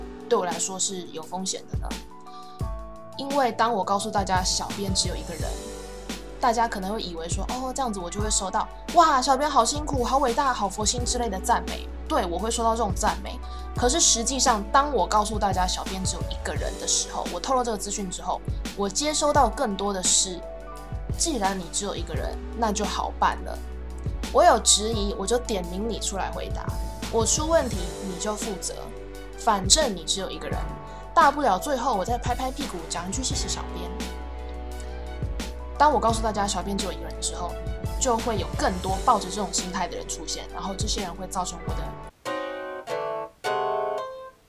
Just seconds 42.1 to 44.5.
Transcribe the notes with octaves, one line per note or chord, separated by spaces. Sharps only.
C4 C#4 D#4 F#4
D3 E3 A3 A#3
C3 G#3 A3 F#5
C5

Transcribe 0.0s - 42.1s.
对我来说是有风险的呢？因为当我告诉大家小编只有一个人，大家可能会以为说，哦，这样子我就会收到，哇，小编好辛苦、好伟大、好佛心之类的赞美。对，我会收到这种赞美。可是实际上，当我告诉大家小编只有一个人的时候，我透露这个资讯之后，我接收到更多的是：既然你只有一个人，那就好办了。我有质疑，我就点名你出来回答。我出问题，你就负责。反正你只有一个人，大不了最后我再拍拍屁股讲一句谢谢小编。当我告诉大家小便只有一个人之后，就会有更多抱着这种心态的人出现，然后这些人会造成我的